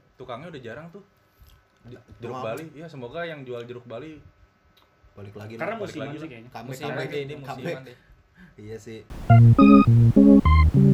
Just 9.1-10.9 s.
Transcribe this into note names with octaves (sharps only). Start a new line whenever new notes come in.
A#2 F5
G#3 C#4 D#6
A#2
G#3 C#4
D#2 C6
C#3 G3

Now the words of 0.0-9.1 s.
tukangnya udah jarang tuh. Di- jeruk? Bali, iya semoga yang jual jeruk Bali Balik lagi. Karena balik musiman lagi sih kayaknya. Dia comeback. musiman deh. Iya sih.